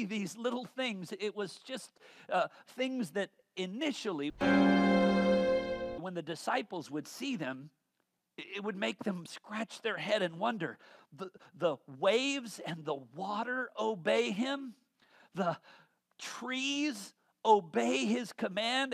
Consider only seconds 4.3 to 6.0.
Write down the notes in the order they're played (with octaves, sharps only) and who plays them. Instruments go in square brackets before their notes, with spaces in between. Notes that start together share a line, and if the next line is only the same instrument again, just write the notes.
[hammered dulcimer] A#2 [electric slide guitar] F#3 G3 [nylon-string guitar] C#4 [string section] C5